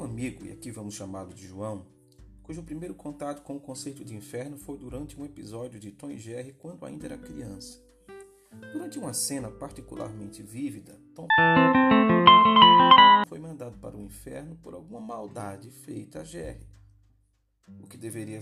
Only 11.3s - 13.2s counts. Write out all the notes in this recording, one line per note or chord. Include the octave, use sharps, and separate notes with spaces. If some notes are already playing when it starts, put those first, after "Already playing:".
Already playing: A5
E3
C4
C4
A3
F3
A3 C6
A3
C6
F3 B5
C4
C6
G#3 B5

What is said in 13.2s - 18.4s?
foi mandado para o inferno por alguma maldade feita a Jerry. O que deveria